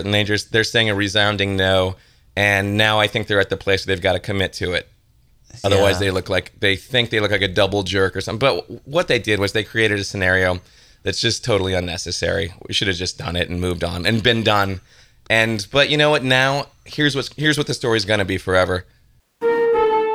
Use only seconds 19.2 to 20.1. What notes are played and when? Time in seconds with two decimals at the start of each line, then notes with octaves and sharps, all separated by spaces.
19.42 A#4
19.75 A4